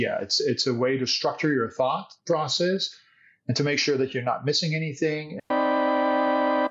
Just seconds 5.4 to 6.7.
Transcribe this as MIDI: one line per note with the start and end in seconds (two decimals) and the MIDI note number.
5.50 6.66 60
5.50 6.66 63
5.50 6.66 74
5.50 6.66 79
5.50 6.66 83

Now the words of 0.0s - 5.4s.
Yeah, it's it's a way to structure your thought process and to make sure that you're not missing anything.